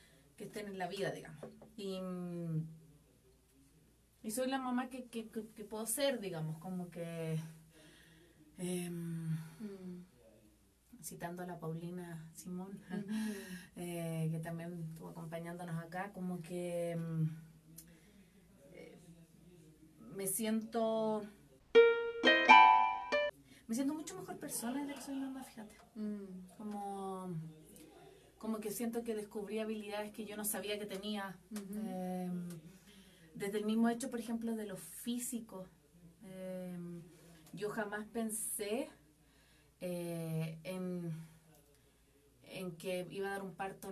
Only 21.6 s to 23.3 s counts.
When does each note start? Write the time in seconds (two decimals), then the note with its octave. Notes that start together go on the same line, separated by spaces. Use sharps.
21.75 A#4
22.23 E4 C5 D#5
22.48 F#5 G5 A5 B5
23.12 D5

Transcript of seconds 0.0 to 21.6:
que estén en la vida, digamos. Y, y soy la mamá que, que, que, puedo ser, digamos, como que... Em, citando a la Paulina Simón, eh, que también estuvo acompañándonos acá, como que mm, eh, me siento